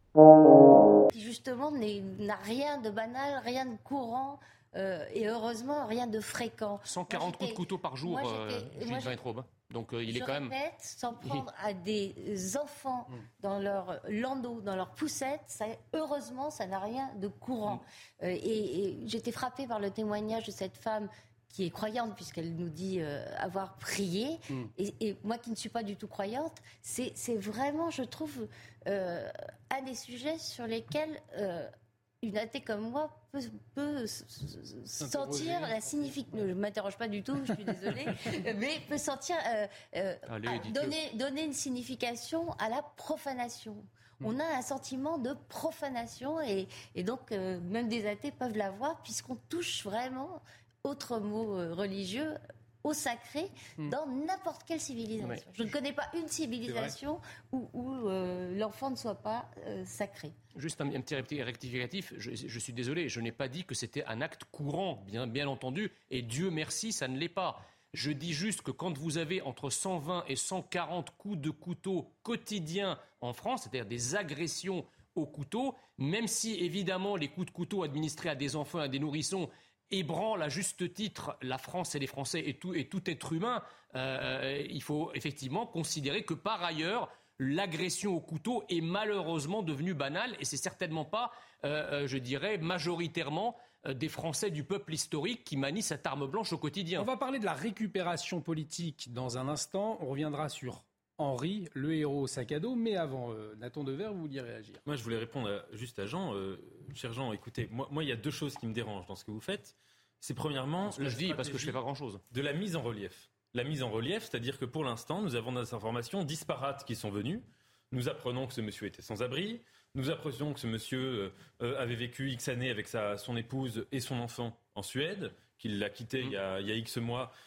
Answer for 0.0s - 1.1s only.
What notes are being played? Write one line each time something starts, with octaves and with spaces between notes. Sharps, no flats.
D#3
C#3
G#2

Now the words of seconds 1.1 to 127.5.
Qui, justement, n'a rien de banal, rien de courant. Euh, et heureusement, rien de fréquent. 140 coups de couteau par jour, euh, Judith Vintraube. Donc il est quand même. S'en prendre à des enfants mm. dans leur landau, dans leur poussette, ça, heureusement, ça n'a rien de courant. Mm. Euh, et, j'étais frappée par le témoignage de cette femme qui est croyante puisqu'elle nous dit euh, avoir prié. Mm. Et, moi qui ne suis pas du tout croyante, c'est vraiment, je trouve, euh, un des sujets sur lesquels une athée comme moi peut, peut sentir la signification. Je ne m'interroge pas du tout, je suis désolée, mais peut sentir euh, euh, donner, donner une signification à la profanation. Hmm. On a un sentiment de profanation et, et donc euh, même des athées peuvent l'avoir puisqu'on touche vraiment, autre mot religieux, au sacré hmm. dans n'importe quelle civilisation. Je ne connais pas une civilisation où, euh, l'enfant ne soit pas euh, sacré. Juste un, petit rectificatif, je, suis désolé, je n'ai pas dit que c'était un acte courant, bien, bien entendu, et Dieu merci, ça ne l'est pas. Je dis juste que quand vous avez entre 120 et 140 coups de couteau quotidiens en France, c'est-à-dire des agressions au couteau, même si évidemment les coups de couteau administrés à des enfants, à des nourrissons, ébranle à juste titre la France et les Français et tout, et tout être humain, euh, il faut effectivement considérer que par ailleurs, l'agression au couteau est malheureusement devenue banale et c'est certainement pas, euh, euh, je dirais, majoritairement des Français du peuple historique qui manient cette arme blanche au quotidien. On va parler de la récupération politique dans un instant. On reviendra sur Henri, le héros au sac à dos. Mais avant, euh, Nathan Dever, vous vouliez réagir Moi, je voulais répondre juste à Jean. Euh, cher Jean, écoutez, moi, il y a deux choses qui me dérangent dans ce que vous faites. C'est premièrement. Ce que je dis parce que je fais pas grand-chose. De la mise en relief. La mise en relief, c'est-à-dire que pour l'instant, nous avons des informations disparates qui sont venues Nous apprenons que ce monsieur était sans abri. Nous apprenons que ce monsieur euh, avait vécu X années avec sa, son épouse et son enfant en Suède, qu'il l'a quitté il, y a, il y a X mois